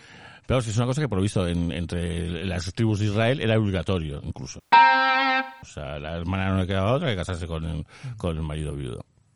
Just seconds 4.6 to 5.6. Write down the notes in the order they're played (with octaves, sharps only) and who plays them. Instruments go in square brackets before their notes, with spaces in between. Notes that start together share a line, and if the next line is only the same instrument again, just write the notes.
[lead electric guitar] C4 [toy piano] A#5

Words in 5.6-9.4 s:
O sea, la hermana no le quedaba otra que casarse con el, con el marido viudo.